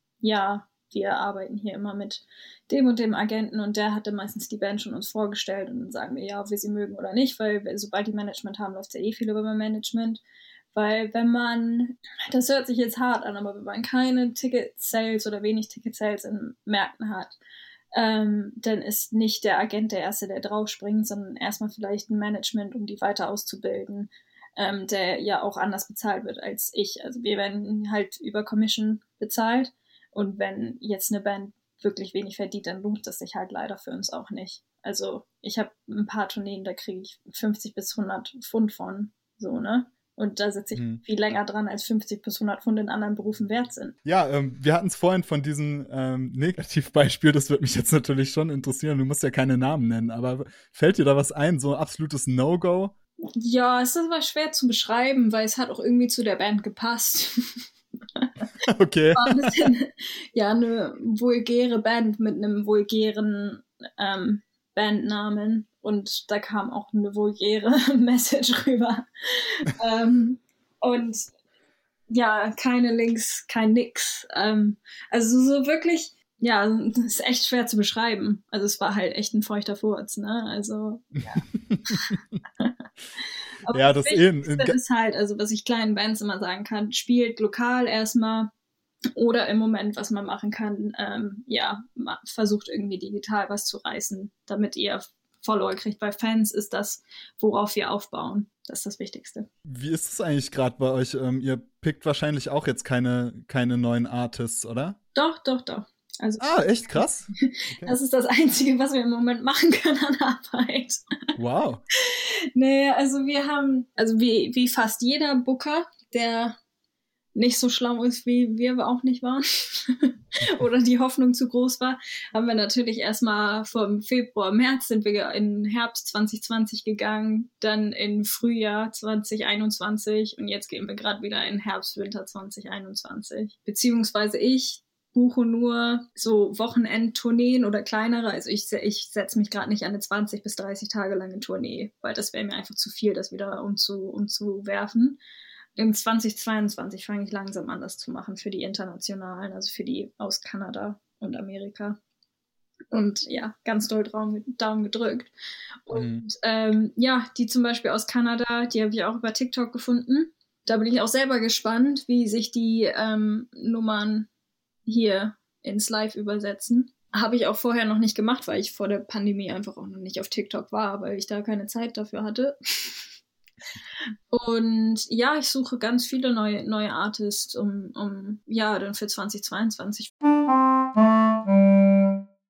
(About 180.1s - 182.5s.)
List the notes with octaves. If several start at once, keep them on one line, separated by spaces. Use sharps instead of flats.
D4
C4
A3
G3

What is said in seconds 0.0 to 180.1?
ja, wir arbeiten hier immer mit dem und dem Agenten und der hatte meistens die Band schon uns vorgestellt und dann sagen wir ja, ob wir sie mögen oder nicht, weil sobald die Management haben, läuft ja eh viel über Management. Weil wenn man, das hört sich jetzt hart an, aber wenn man keine Ticket-Sales oder wenig Ticket-Sales in Märkten hat, ähm, dann ist nicht der Agent der Erste, der draufspringt, sondern erstmal vielleicht ein Management, um die weiter auszubilden, ähm, der ja auch anders bezahlt wird als ich. Also wir werden halt über Commission bezahlt und wenn jetzt eine Band wirklich wenig verdient, dann lohnt das sich halt leider für uns auch nicht. Also ich habe ein paar Tourneen, da kriege ich 50 bis 100 Pfund von, so, ne? Und da sitze ich hm. viel länger dran, als 50 bis 100 Pfund in anderen Berufen wert sind. Ja, ähm, wir hatten es vorhin von diesem ähm, Negativbeispiel, das würde mich jetzt natürlich schon interessieren. Du musst ja keine Namen nennen, aber fällt dir da was ein, so ein absolutes No-Go? Ja, es ist aber schwer zu beschreiben, weil es hat auch irgendwie zu der Band gepasst. okay. War ein bisschen, ja, eine vulgäre Band mit einem vulgären ähm, Bandnamen und da kam auch eine vulgäre Message rüber. ähm, und ja, keine Links, kein Nix. Ähm, also so wirklich, ja, das ist echt schwer zu beschreiben. Also es war halt echt ein feuchter Furz, ne? Also, ja. Aber ja, das, das eben. ist halt, also was ich kleinen Bands immer sagen kann, spielt lokal erstmal oder im Moment, was man machen kann, ähm, ja, versucht irgendwie digital was zu reißen, damit ihr Follower kriegt. Bei Fans ist das, worauf wir aufbauen. Das ist das Wichtigste. Wie ist es eigentlich gerade bei euch? Ähm, ihr pickt wahrscheinlich auch jetzt keine, keine neuen Artists, oder? Doch, doch, doch. Also, ah, echt krass. Okay. Das ist das Einzige, was wir im Moment machen können an Arbeit. Wow. nee, also wir haben, also wie, wie fast jeder Booker, der nicht so schlau ist, wie wir auch nicht waren oder die Hoffnung zu groß war, haben wir natürlich erstmal vom Februar, März sind wir in Herbst 2020 gegangen, dann in Frühjahr 2021 und jetzt gehen wir gerade wieder in Herbst, Winter 2021. Beziehungsweise ich buche nur so Wochenendtourneen oder kleinere. Also ich, ich setze mich gerade nicht an eine 20 bis 30 Tage lange Tournee, weil das wäre mir einfach zu viel, das wieder umzu, umzuwerfen in 2022 fange ich langsam an, das zu machen für die internationalen, also für die aus Kanada und Amerika. Und ja, ganz doll Daumen gedrückt. Und mhm. ähm, ja, die zum Beispiel aus Kanada, die habe ich auch über TikTok gefunden. Da bin ich auch selber gespannt, wie sich die ähm, Nummern hier ins Live übersetzen. Habe ich auch vorher noch nicht gemacht, weil ich vor der Pandemie einfach auch noch nicht auf TikTok war, weil ich da keine Zeit dafür hatte. Und ja, ich suche ganz viele neue, neue Artists, um, um, ja, dann für 2022,